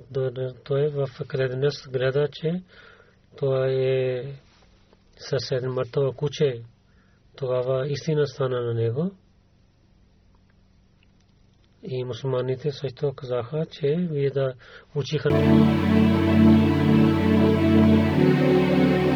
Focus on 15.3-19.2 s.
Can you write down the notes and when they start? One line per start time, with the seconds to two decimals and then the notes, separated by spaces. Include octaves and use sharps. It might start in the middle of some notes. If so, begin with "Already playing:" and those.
Already playing: F#2 D3 A3 E4
18.07 E2 D3 F#3 C4 F#4